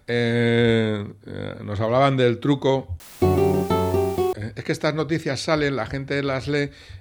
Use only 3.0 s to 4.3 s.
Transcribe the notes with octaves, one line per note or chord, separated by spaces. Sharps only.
F#2 D3 F#3 F#4
G4
G4
F#2 F#3 A4
G4
F#4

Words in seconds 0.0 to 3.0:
eh, eh, nos hablaban del truco.